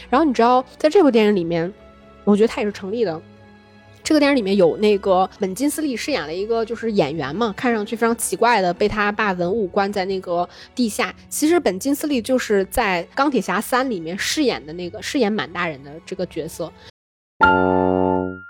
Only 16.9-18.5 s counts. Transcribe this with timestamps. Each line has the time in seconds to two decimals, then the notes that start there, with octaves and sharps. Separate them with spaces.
17.41 F#2 A5 F6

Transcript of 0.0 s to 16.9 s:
然后你知道，在这部电影里面，我觉得它也是成立的。这个电影里面有那个本金斯利饰演了一个就是演员嘛，看上去非常奇怪的，被他爸文武关在那个地下。其实本金斯利就是在《钢铁侠三》里面饰演的那个饰演满大人的这个角色，